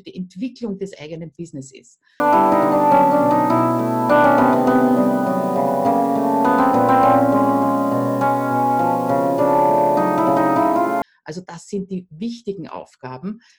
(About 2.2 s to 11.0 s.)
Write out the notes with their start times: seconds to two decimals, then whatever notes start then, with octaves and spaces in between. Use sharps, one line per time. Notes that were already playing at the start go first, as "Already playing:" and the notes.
Already playing: D3 B3 D4
2.32 G3 E4
2.52 D#4
2.62 D3
2.72 D4
2.91 F#3 C#4
3.11 D4
3.21 B2
3.31 D#4
3.50 B2 E4
3.79 A3
4.09 D#3 D4
4.24 C#4
4.38 C3 B3
4.53 B3
4.67 C3 B3
4.96 G3
5.27 F#3
5.56 C#3
5.85 C#3 A#3
6.15 A3
6.44 F3 B3
6.58 C4
6.73 A#2 B3
6.89 C4
7.03 A#2 C#4
7.32 G#3
7.62 G#3
7.91 B2
8.21 G#3 C#4
8.51 B2
8.79 F3
9.09 C#3
9.38 C#3 D4
9.69 A3
9.97 F#3 D#4
10.18 E4
10.27 C#3
10.37 D#4
10.56 C#3 E4
10.76 F4
10.86 A3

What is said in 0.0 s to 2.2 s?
die Entwicklung des eigenen Businesses.